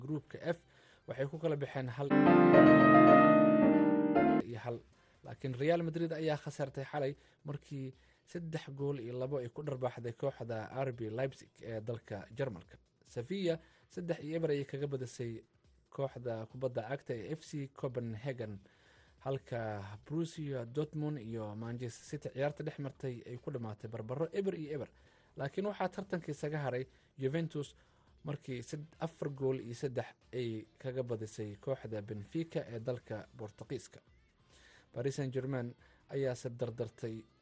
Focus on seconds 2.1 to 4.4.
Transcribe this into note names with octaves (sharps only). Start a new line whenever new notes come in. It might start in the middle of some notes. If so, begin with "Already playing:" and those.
Already playing: D3 G3 C4
F3 F4
C3 D#3 A3 C4 D#4 D#5
D#4 D#5
D#4 D#5
F4 F5
D#3 A3 D4 D#4 D#5
D#3 G3 A#3 D4
D#3 A3 C4 F4 F5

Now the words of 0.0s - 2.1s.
gruupka f waxay ku kala baxeen hal